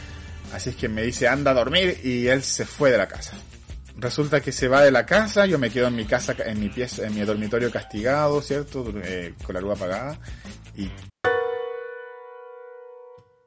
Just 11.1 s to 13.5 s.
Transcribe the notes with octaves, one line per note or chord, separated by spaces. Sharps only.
A#4 B4 F#5 C#6 F#6 A6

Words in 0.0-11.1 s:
Así es que me dice, anda a dormir y él se fue de la casa. Resulta que se va de la casa, yo me quedo en mi casa, en mi pieza, en mi dormitorio castigado, ¿cierto? Eh, con la luz apagada. Y